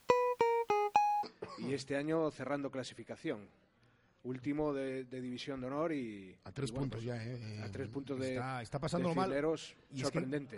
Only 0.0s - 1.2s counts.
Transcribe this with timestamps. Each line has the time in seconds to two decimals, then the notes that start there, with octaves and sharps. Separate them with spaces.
0.10 B4
0.41 A#4
0.70 G#4
0.96 G#5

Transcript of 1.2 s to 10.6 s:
y este año cerrando clasificación. Último de, división de honor y. A tres puntos ya, ¿eh? A tres puntos de. Está, está pasando mal. Y sorprendente.